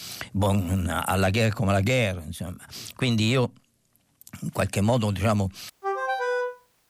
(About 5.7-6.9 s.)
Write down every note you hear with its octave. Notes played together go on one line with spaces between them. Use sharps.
G4
C5
G5
B4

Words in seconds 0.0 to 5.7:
bon, alla guerra come alla guerra, insomma. Quindi io in qualche modo diciamo,